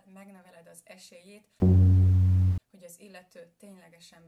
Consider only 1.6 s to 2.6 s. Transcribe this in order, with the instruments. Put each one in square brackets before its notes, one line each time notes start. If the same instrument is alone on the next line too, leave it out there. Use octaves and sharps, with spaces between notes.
[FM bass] F#2